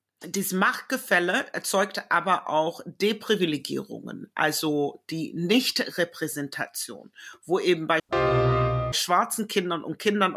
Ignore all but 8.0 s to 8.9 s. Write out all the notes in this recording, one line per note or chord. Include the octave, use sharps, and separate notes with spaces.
C2 B2 F4 G4 C5 D#5